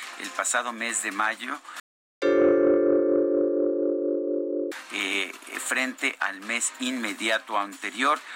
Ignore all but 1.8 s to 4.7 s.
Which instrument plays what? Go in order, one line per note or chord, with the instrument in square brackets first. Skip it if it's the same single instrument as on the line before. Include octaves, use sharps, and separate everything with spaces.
[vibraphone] D4 F4 G4 A4 C5 C#5